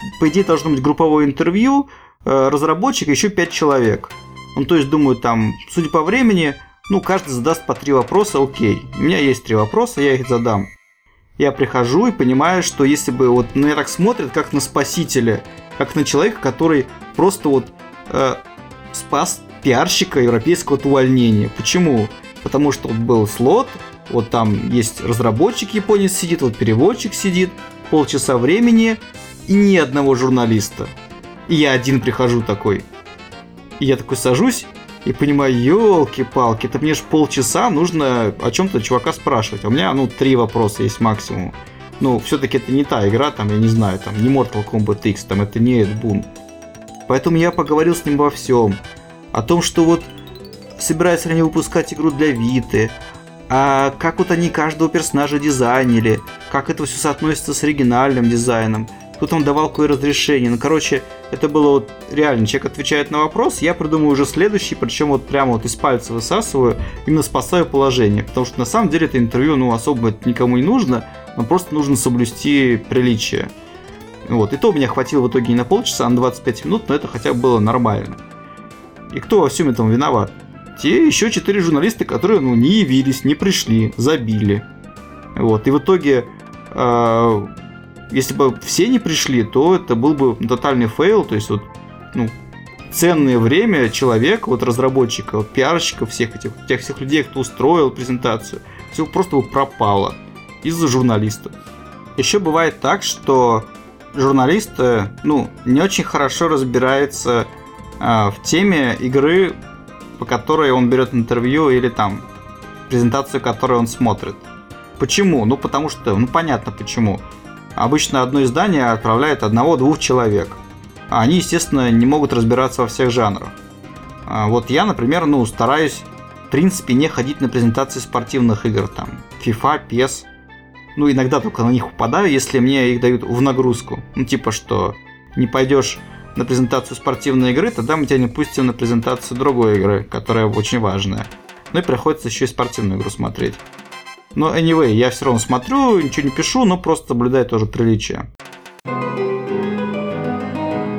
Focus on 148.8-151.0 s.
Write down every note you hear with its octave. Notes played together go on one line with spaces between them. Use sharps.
C3 F3 G#3 B3 C5
B4
G4
G#2 D#3 G#3 B3 G4
G#4
B4
D5
G2 D#3 G#3 B3
B3
C4
D#4
B2 G#3 B3